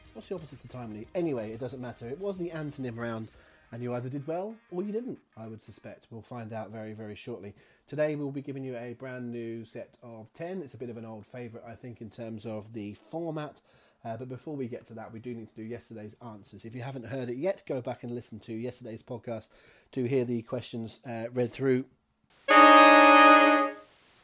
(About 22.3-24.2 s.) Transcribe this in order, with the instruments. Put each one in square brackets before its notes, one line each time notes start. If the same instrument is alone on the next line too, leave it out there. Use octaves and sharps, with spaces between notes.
[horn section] D4 D#4 G#4 C#5 D#5